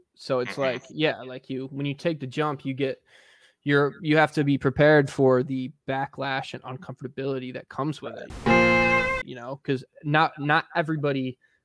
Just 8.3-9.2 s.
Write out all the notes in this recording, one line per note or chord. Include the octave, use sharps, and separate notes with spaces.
A#2 F3 C5